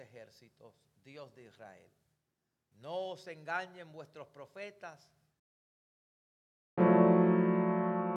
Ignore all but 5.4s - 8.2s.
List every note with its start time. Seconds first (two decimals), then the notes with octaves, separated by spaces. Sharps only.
6.77 F3 F#3 A3 E4 D5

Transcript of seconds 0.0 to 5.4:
ejércitos, Dios de Israel. No os engañen vuestros profetas